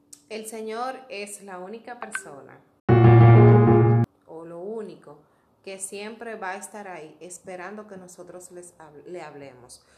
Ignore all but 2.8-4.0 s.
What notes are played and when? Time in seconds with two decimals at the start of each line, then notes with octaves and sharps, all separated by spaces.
2.89 A#2 F#4
3.04 A#2
3.20 A#2
3.35 G#3
3.51 G#3
3.67 A#2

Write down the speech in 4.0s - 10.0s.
o lo único que siempre va a estar ahí esperando que nosotros les le hablemos.